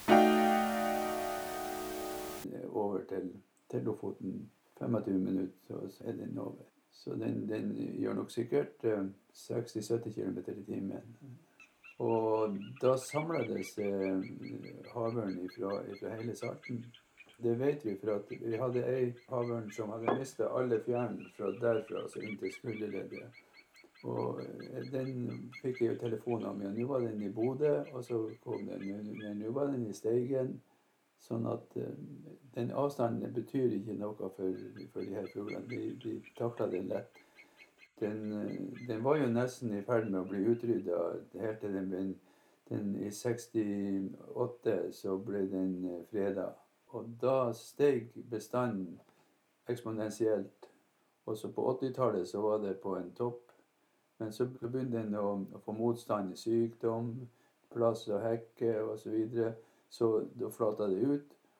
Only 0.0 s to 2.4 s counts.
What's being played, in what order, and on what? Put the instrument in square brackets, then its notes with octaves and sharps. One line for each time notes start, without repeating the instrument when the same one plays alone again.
[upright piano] A3 D#4 F#4 D5 F5 G5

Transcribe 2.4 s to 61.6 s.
over til, til Lofoten. 25 minutter, så er den over. Så den, den gjør nok sikkert 60-70 km i timen. Og da samler seg havørn fra hele Salten. Det vet vi, for at vi hadde ei havørn som hadde mista alle fjærene fra derfra altså inntil skulderleddet. Og eh, den fikk jeg jo telefon om. Ja, nå var den i Bodø, og så kom den. Men nå var den i Steigen. Sånn at uh, den avstanden betyr ikke noe for, for de her fuglene. De, de takler den lett. Den, uh, den, var jo nesten i ferd med å bli utrydda helt til den ble den, I 68 så ble den freda. Og da steg bestanden eksponentielt. Også på 80-tallet så var det på en topp. Men så begynte den å, å få motstand i sykdom, plass å hekke osv. Så, videre. Så da flater det ut.